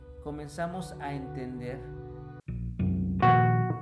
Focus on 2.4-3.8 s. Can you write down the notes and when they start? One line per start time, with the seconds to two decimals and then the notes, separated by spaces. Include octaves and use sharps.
2.48 A#1
2.79 C2 F#2
3.22 A#2 D#3 F3 F#4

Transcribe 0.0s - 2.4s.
comenzamos a entender